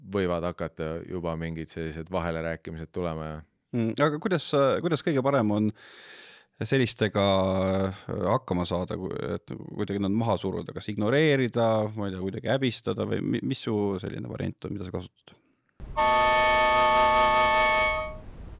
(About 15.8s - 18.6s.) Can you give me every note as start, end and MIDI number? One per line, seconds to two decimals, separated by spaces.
15.99 18.19 75
15.99 18.19 81
15.99 18.19 85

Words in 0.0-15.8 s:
võivad hakata juba mingid sellised vahelerääkimised tulema ja mm,. aga kuidas, kuidas kõige parem on sellistega äh, hakkama saada, et kuidagi nad maha suruda, kas ignoreerida, ma ei tea, kuidagi häbistada või mis su selline variant on, mida sa kasutad